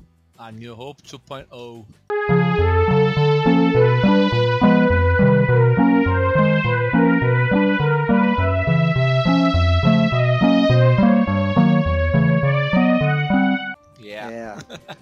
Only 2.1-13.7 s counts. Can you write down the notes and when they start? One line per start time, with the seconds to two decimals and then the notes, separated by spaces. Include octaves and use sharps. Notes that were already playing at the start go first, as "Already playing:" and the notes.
Already playing: G#4
2.29 C#3 F3
2.58 F2 A4
2.88 C#3 F#3
3.17 D3
3.46 F3 A#3 C#4
3.74 B2 B4
4.03 G3 A#3 D4
4.32 A#2
4.61 F3 G#3 B3
4.90 F2
5.19 C3 D#3 G3
5.48 B2 A#4
5.77 F#3 A#3 C#4
6.06 F#2 C5
6.35 D#3 G#3
6.64 A#2 B4
6.93 F3 A#3 C#4 A#4
7.22 B2 B4
7.51 G3 B3 D4
7.80 D3 A#4
8.09 G3 A#3 B4
8.38 F#2 E5
8.67 C#3 E3
8.96 C3 E5
9.25 F3 G#3 C#4
9.54 F2
9.83 C#3 F3 A3
10.11 B2 D#5
10.41 F#3 A#3 C#4
10.69 B2 C5
10.98 G3 A#3 C#5
11.28 G2
11.56 D#3 F#3 A#3
11.86 E2
12.14 C#3 E3 A3
12.43 C#3 D5
12.72 F#3 B3 D#5
13.01 D3 F#5
13.30 G3 C4 F#5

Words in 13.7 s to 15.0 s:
Yeah. É.